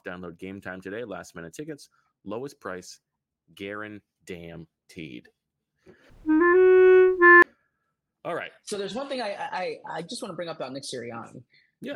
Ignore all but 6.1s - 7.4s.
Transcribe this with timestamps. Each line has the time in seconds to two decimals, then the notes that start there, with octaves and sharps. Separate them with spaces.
6.27 D#4
6.40 F4
6.54 F#4
7.18 F4